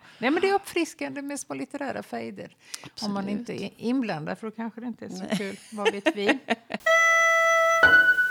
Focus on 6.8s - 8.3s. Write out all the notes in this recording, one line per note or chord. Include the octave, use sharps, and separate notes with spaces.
E5
F#6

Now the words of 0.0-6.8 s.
Nej, men det är uppfriskande med små litterära fejder. Om man inte är inblandad, för då kanske det inte är så Nej. kul. Vad vet vi?